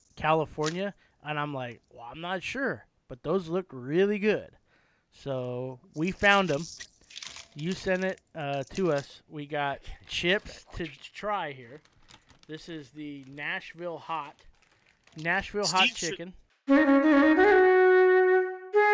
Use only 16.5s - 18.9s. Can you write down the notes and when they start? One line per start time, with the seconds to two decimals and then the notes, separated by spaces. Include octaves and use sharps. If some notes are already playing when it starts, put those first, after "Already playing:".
16.68 C#4
16.77 D#4
16.86 C#4
17.02 D#4
17.13 C#4
17.22 D#4
17.37 F#4
17.44 G#4
17.52 F#4
18.74 G#4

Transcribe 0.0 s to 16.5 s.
California?" And I'm like, "Well, I'm not sure, but those look really good." So we found them. You sent it uh, to us. We got chips to try here. This is the Nashville Hot, Nashville Hot Steve should- Chicken.